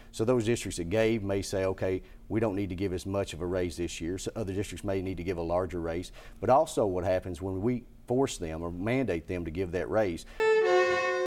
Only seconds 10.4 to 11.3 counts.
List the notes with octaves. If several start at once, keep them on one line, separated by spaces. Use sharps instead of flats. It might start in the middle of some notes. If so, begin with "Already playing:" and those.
Already playing: A4
F#4 C5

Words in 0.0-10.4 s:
So those districts that gave may say, okay, we don't need to give as much of a raise this year. So other districts may need to give a larger raise. But also what happens when we force them or mandate them to give that raise,